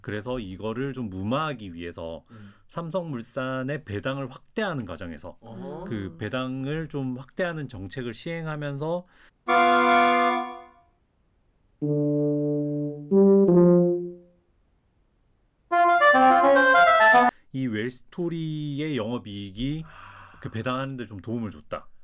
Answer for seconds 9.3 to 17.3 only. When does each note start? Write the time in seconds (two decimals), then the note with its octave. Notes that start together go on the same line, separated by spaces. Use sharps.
9.48 B3 F4 F5 C#6 D6
11.82 D3
13.12 G3
13.48 F3
15.72 F4
15.88 F5
16.01 D5
16.14 C4
16.30 F4
16.42 C#4
16.55 C5
16.74 F5
16.87 E5
17.00 A5
17.13 B3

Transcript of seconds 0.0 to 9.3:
그래서 이거를 좀 무마하기 위해서 음. 삼성물산의 배당을 확대하는 과정에서 어. 그 배당을 좀 확대하는 정책을 시행하면서